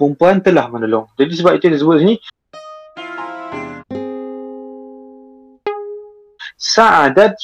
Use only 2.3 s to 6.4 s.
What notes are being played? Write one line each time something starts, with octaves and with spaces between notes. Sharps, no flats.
D#5
F3 C4 E4 F4
G#5 A#5 C6
E2 C3 G#3 D4
C4 G#4
G#4